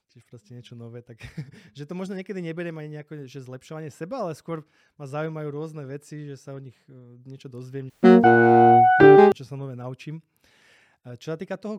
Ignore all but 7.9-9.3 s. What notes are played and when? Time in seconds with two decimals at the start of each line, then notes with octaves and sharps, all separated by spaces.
8.04 F#3 A#3
8.24 A#2 F#5
9.00 D3 G4 G5
9.17 G#3